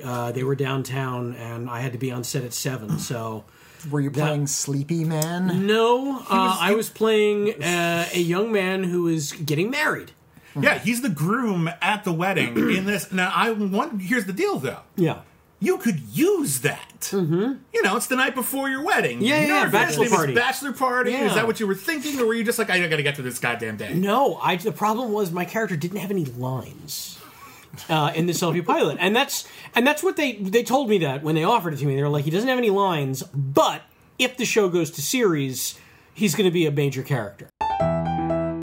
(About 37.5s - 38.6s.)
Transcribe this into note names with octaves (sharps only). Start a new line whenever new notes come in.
A5
G5
E2 E5
G5
E3
E5